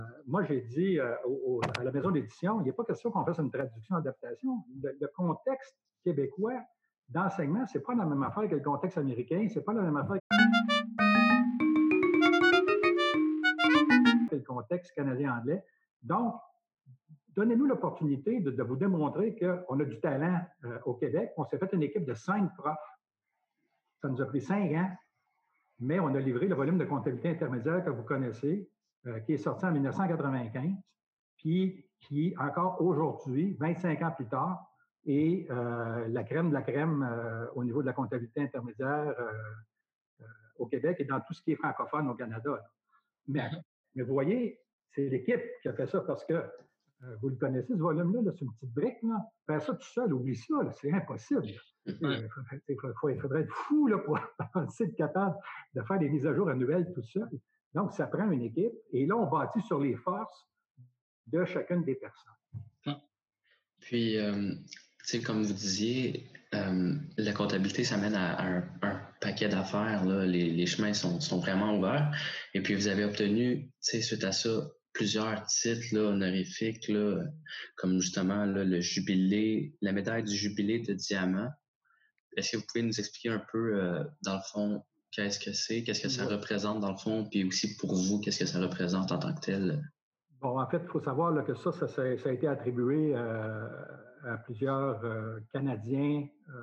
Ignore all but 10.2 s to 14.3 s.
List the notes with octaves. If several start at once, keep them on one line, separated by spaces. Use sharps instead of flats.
G#3 F5
A#3 F#5
F5
D5
G#3 D#5
A#3
B3
D#4
D#4
F#4
F4
D#4
F5
F4
F5
F4 F#5
F#4 F5
G#4 D#5
F4 D#5
D5
D#4
F#5
F5
D#4
B4
D4 D5
B3 B4
A#3 A#4